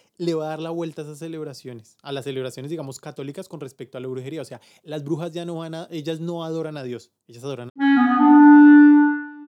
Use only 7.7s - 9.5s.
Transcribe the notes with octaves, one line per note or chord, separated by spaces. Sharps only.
C#4
B3
B3
D4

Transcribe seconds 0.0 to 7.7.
le va a dar la vuelta a esas celebraciones, a las celebraciones, digamos, católicas con respecto a la brujería. O sea, las brujas ya no van a, ellas no adoran a Dios, ellas adoran